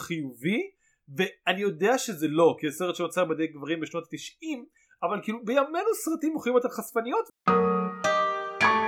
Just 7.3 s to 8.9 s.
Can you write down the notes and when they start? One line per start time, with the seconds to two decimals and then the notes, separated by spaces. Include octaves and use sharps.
7.48 F#3 A3 A#4 D#6
8.04 G4 D#5
8.61 A3 C#6 G#6 D7